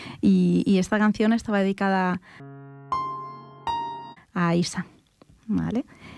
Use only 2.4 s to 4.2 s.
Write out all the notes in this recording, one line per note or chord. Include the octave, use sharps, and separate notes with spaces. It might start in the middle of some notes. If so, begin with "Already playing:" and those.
Already playing: C#3
C6
A#5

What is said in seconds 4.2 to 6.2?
a Isa, ¿vale?